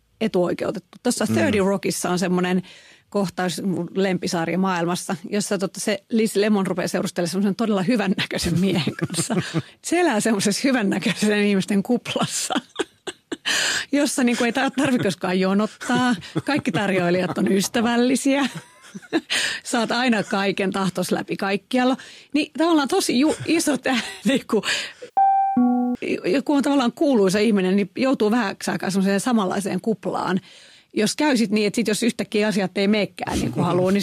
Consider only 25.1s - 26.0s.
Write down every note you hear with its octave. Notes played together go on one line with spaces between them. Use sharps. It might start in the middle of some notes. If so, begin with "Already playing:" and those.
G5
B3